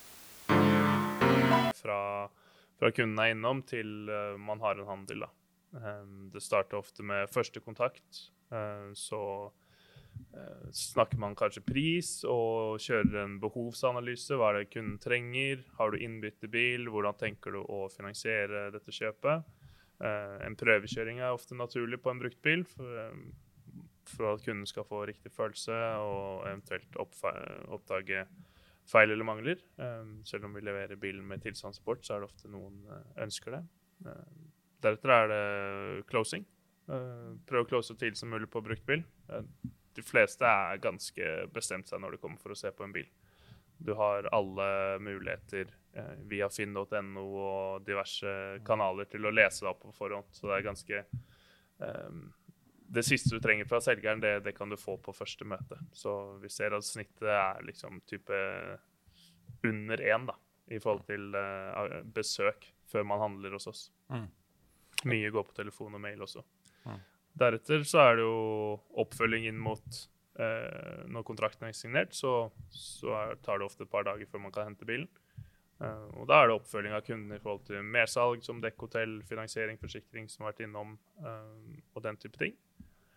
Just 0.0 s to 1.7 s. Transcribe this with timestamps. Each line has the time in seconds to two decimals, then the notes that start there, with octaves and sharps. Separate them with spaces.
0.49 G#2 D3 F3
1.21 F#2 C3 A#3
1.51 E5 F#5 B5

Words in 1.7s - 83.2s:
fra, fra kunden er innom til uh, man har en handel. Da. det starter ofte med første kontakt. Uh, så uh, snakker man kanskje pris og kjører en behovsanalyse. Hva er det kunden trenger? Har du innbyttebil? Hvordan tenker du å finansiere dette kjøpet? en prøvekjøring er ofte naturlig på en bruktbil. For, for at kunden skal få riktig følelse og eventuelt oppdage feil eller mangler. Um, selv om vi leverer bilen med tilstandsrapport, så er det ofte noen uh, ønsker det. Uh, deretter er det closing. Uh, prøv å close så tidlig som mulig på brukt bil. de fleste er ganske bestemt seg når de kommer for å se på en bil. Du har alle muligheter via finn.no og diverse kanaler til å lese det opp på forhånd, så det er ganske um, det siste du trenger fra selgeren, det, det, kan du få på første møte. Så vi ser at snittet er liksom type under én da, i forhold til uh, besøk før man handler hos oss. Mm. Mye går på telefon og mail også. Mm. Deretter så er det jo oppfølging inn mot uh, Når kontrakten er signert, så, så er, tar det ofte et par dager før man kan hente bilen. Uh, og Da er det oppfølging av kunden i forhold til mersalg som dekkhotell, finansiering, forsikring, som har vært innom, og den type ting.